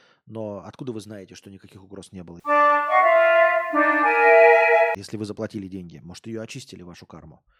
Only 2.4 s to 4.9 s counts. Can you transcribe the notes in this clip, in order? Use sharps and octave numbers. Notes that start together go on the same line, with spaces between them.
D4 A5 D6
D#5 F5 F#5 C#6
F4 E5
D4 D#4
A#4 E5 G#5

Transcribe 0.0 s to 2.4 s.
Но откуда вы знаете, что никаких угроз не было?